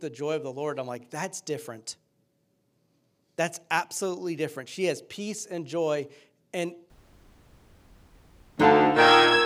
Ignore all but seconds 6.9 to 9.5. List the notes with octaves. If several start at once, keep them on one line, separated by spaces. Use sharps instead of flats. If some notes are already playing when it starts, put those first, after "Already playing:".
D2 D3 D#4 F5 A5
A#2 D#3 G5 E6 G#6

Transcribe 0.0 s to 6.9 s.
the joy of the Lord. I'm like, that's different. That's absolutely different. She has peace and joy and